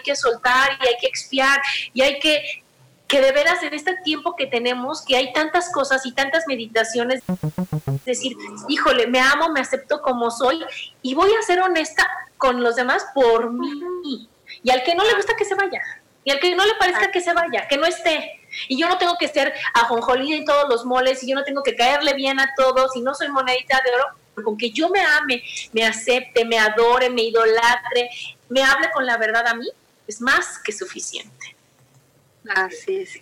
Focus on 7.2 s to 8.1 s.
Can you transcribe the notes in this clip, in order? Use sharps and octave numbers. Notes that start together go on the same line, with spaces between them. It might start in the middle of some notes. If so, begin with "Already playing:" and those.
F#3
D#3
F#3
D#3
C#3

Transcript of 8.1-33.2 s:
decir, híjole, me amo, me acepto como soy y voy a ser honesta con los demás por mí. Y al que no le gusta que se vaya. Y al que no le parezca que se vaya, que no esté. Y yo no tengo que ser ajonjolida en todos los moles y yo no tengo que caerle bien a todos y no soy monedita de oro. Con que yo me ame, me acepte, me adore, me idolatre, me hable con la verdad a mí, es más que suficiente. Así es.